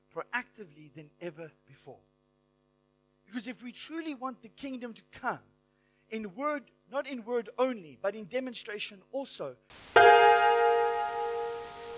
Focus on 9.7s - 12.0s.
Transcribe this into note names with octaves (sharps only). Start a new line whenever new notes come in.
G#4 A#4 F5 G#5 G6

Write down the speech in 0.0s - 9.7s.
proactively than ever before. Because if we truly want the kingdom to come in word, not in word only, but in demonstration also,